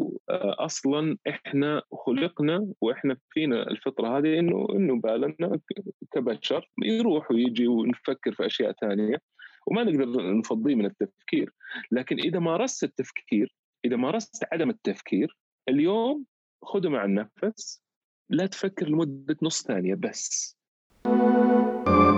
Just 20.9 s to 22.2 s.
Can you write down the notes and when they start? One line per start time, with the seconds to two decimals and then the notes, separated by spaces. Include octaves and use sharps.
21.05 A3 B3 F#4
21.86 F2 F#3 G#3 D4 C5 D6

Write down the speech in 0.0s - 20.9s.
آه، أصلا إحنا خلقنا وإحنا فينا الفطرة هذه إنه إنه بالنا كبشر يروح ويجي ونفكر في أشياء ثانية وما نقدر نفضيه من التفكير. لكن إذا مارست التفكير إذا مارست عدم التفكير اليوم خذه مع النفس لا تفكر لمدة نص ثانية بس.